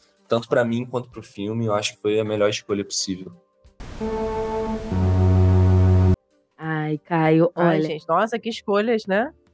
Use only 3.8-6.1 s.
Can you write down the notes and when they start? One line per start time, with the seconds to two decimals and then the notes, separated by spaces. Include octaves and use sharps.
4.01 A3
4.91 F#2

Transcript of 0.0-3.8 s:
tanto para mim quanto pro filme, eu acho que foi a melhor escolha possível.